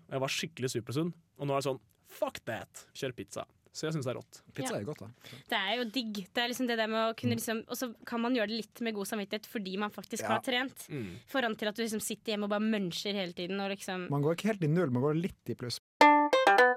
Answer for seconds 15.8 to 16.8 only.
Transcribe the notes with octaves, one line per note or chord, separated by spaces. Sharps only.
D4
C5
G3
B3